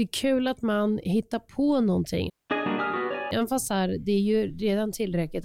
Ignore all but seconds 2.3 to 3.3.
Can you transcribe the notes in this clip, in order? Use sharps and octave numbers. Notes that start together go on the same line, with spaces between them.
D4 G#4 D#5 G#5
G3 A#3 D4 F#4
G4 G#5 D#6 F6
B3 F#4 G4
C#5 D5 G#5